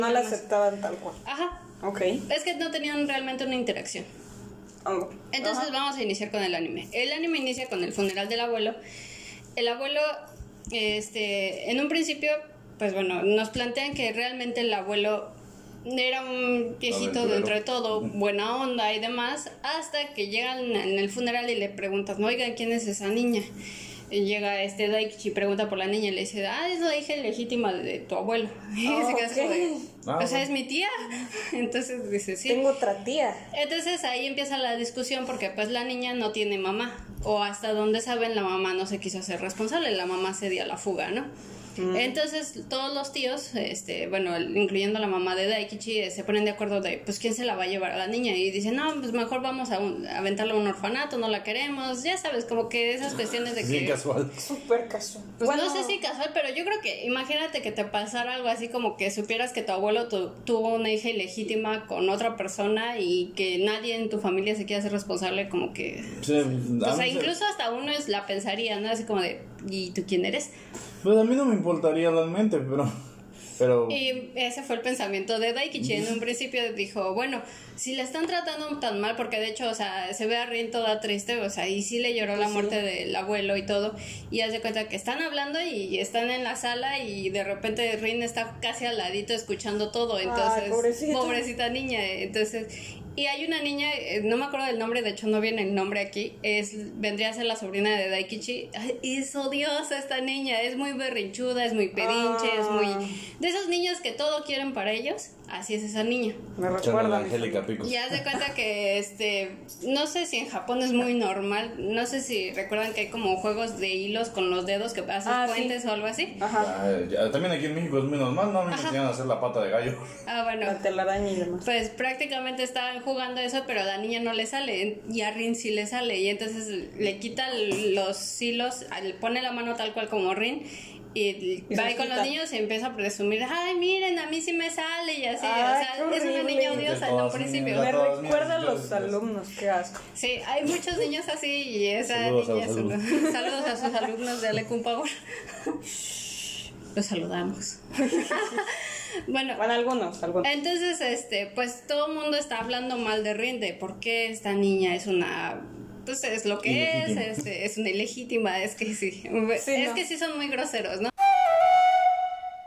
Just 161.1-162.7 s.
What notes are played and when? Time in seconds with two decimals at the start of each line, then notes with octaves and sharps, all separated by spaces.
161.19 G5
161.33 F#5
161.46 E5
161.61 F#5